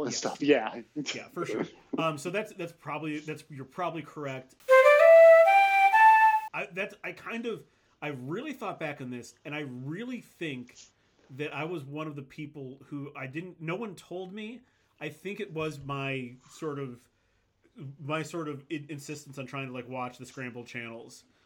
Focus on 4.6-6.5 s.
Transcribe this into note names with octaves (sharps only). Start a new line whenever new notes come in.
C5
D5
E5
G5
A5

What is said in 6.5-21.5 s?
I that's I kind of I really thought back on this, and I really think that I was one of the people who I didn't. No one told me. I think it was my sort of my sort of insistence on trying to like watch the scrambled channels